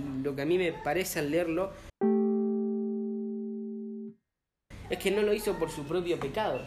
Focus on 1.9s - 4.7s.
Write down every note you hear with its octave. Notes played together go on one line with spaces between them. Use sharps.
A3 G4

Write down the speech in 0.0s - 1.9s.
lo que a mí me parece al leerlo